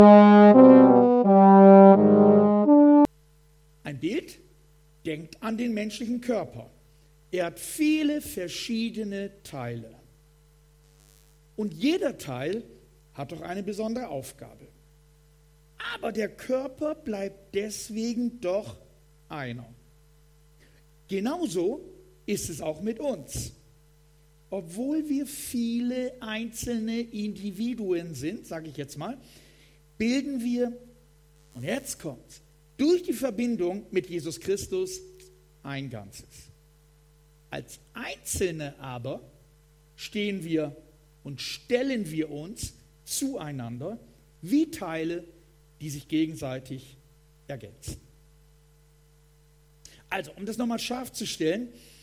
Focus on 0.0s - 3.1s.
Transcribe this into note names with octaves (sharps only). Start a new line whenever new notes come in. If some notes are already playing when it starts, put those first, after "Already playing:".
Already playing: G#3
B2 G3 C4
B3
G3
G#2 D#3 G3 G#3
D4